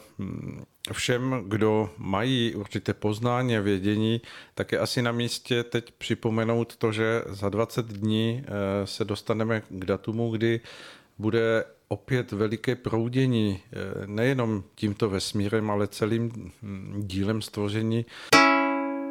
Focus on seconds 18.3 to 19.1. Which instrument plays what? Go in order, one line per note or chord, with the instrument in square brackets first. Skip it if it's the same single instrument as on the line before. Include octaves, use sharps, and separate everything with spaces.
[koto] C#4 E4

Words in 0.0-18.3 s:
všem, kdo mají určité poznání a vědění, tak je asi na místě teď připomenout to, že za 20 dní eh, se dostaneme k datumu, kdy bude opět veliké proudění eh, nejenom tímto vesmírem, ale celým hm, dílem stvoření,